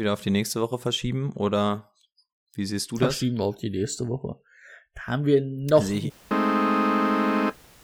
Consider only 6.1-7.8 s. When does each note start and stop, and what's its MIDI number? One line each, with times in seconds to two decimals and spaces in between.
6.31 7.49 56
6.31 7.49 57
6.31 7.49 60
6.31 7.49 63